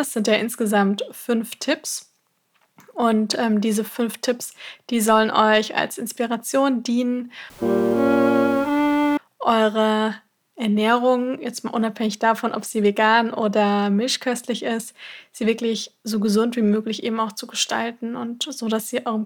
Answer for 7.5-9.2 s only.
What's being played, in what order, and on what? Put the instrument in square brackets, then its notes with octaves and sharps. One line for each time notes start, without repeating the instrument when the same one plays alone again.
[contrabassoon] A#2 [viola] G3
[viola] C#4
D4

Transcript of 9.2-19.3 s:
eure Ernährung, jetzt mal unabhängig davon, ob sie vegan oder mischköstlich ist, sie wirklich so gesund wie möglich eben auch zu gestalten und so, dass sie eurem